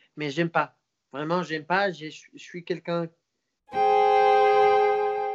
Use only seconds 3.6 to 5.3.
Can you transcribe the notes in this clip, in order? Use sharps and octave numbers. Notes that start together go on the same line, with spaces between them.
G#4 C5 G5 G#5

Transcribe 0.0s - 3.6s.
mais j'aime pas. Vraiment, j'aime pas. Je je suis quelqu'un.